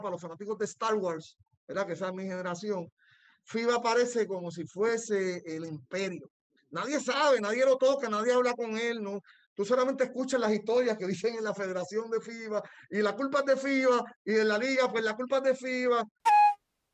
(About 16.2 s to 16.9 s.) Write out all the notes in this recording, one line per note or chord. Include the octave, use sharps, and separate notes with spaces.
A#5
G#5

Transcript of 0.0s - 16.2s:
Para los fanáticos de Star Wars, ¿verdad? Que esa es mi generación. FIBA parece como si fuese el imperio. Nadie sabe, nadie lo toca, nadie habla con él, ¿no? Tú solamente escuchas las historias que dicen en la Federación de FIBA y la culpa es de FIBA y en la liga, pues la culpa es de FIBA.